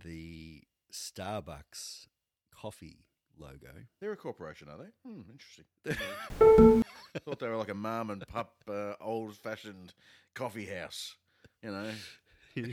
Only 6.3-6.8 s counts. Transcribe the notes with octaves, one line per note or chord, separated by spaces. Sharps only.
A4
A#3 A4